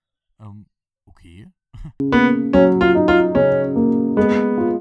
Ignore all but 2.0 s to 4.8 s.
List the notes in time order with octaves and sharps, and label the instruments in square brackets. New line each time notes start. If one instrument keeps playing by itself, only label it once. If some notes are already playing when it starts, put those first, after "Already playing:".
Already playing: [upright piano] C#3
[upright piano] A#3 [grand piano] B3
[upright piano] F#3 [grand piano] C#4
[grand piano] F4
[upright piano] D#4
[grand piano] F4
[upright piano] C#3 [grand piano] C#4
[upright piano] A#3
[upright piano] G#3 [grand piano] B3
[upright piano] F4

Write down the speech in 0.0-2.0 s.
Ähm, okay,